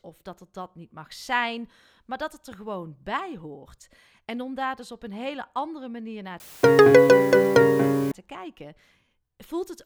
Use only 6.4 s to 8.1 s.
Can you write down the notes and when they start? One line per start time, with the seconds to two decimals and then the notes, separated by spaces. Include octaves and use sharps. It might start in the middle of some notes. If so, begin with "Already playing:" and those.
6.63 C#3 A#4
6.79 G#4
6.86 C#3
6.95 B4
7.09 G3 B4
7.33 G3 B4
7.56 C#3 A#4
7.79 C#3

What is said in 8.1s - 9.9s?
te kijken, voelt het